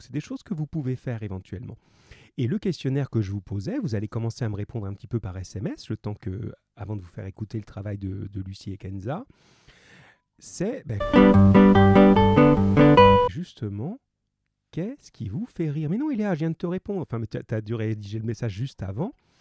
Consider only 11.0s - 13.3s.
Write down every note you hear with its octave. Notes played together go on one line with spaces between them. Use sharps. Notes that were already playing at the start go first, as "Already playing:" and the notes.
Already playing: D5
G3 B3 D4
G2
G3 B3 D4
G2 G4
G3 B3 D4
G2 A4
D3 B3 D4
G2
D3 B3 D4
G2 B4